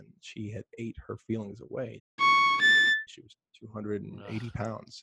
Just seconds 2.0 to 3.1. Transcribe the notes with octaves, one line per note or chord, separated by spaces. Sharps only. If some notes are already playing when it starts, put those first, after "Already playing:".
C#6
A6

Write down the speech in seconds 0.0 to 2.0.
and she had ate her feelings away.